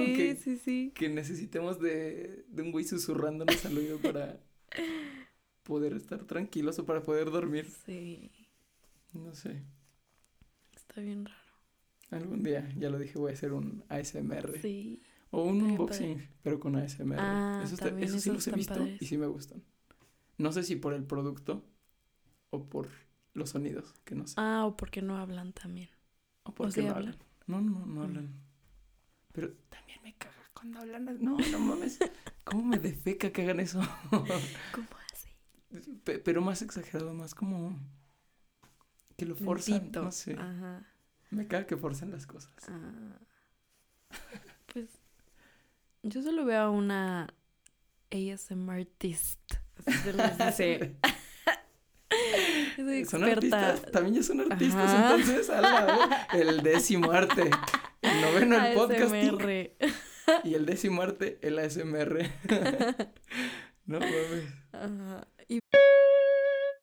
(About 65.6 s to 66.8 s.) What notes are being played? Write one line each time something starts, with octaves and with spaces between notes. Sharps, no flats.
C#5